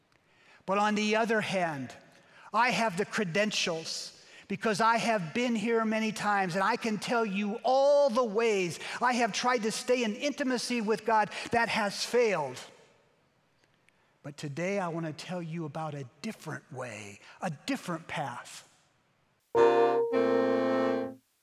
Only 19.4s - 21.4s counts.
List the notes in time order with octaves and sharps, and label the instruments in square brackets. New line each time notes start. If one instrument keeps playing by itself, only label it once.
[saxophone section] C3 D4 F4 [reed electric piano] A#4
[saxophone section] A#2 A3 C4